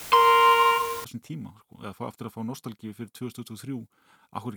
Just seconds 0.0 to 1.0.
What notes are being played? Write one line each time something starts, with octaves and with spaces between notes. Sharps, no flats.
A#4 C6